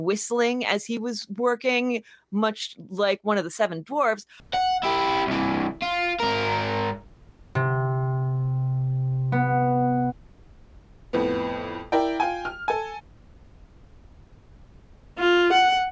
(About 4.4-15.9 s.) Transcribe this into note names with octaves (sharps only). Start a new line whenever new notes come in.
F#5
E4 G4
C2 E3
F4
G#2 A#4
C3
B3
F2 A2 B3
E4 A#4 D5 G5
F4 G5 G#5
F6
A4 G#5
F4
F#5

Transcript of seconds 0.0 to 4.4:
whistling as he was working, much like one of the seven dwarves.